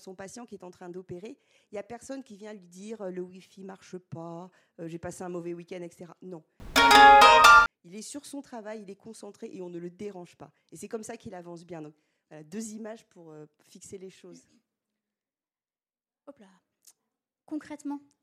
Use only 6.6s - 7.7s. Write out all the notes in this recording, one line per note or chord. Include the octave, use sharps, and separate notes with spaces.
C#4 A#4
C#4 G#4
A#4 C5 D#5
A5 D6 F6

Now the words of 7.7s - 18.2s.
Il est sur son travail, il est concentré et on ne le dérange pas. Et c'est comme ça qu'il avance bien. Donc, deux images pour euh, fixer les choses. Hop là. Concrètement,